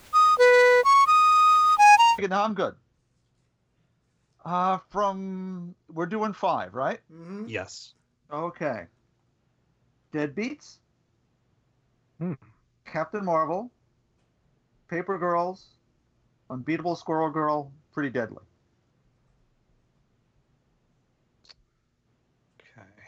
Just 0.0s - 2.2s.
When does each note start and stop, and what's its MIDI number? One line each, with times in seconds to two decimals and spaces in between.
0.14 0.37 87
0.38 0.83 71
0.85 1.04 85
1.07 1.78 87
1.78 1.98 80
1.98 2.12 82